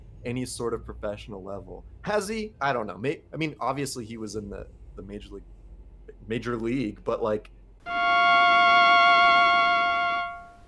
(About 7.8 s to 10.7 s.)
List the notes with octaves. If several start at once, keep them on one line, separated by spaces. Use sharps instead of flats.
F5 C#6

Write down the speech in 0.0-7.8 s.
any sort of professional level. Has he? I don't know. I mean, obviously he was in the the major league, major league, but like